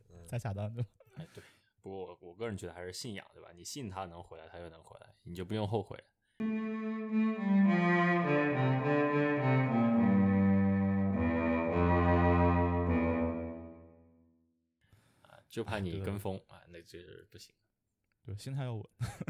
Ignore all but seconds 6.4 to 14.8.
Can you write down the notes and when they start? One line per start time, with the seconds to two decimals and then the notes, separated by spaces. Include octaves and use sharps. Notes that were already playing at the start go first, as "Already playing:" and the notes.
Already playing: A3
7.10 A3
7.39 G3
7.68 F3
8.25 D3
8.54 C3
8.82 D3
9.11 D3
9.40 C3
9.69 A#2
9.98 G2
11.14 E2
11.71 F2
12.87 E2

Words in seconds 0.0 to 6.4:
再下单，对吧？哎，对。不过我我个人觉得还是信仰，对吧？你信他能回来，他就能回来，你就不用后悔